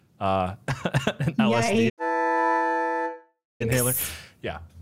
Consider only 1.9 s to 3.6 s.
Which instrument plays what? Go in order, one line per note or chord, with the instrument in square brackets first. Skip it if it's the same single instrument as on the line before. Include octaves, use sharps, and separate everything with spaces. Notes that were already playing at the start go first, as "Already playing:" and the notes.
[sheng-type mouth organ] E4 B4 A5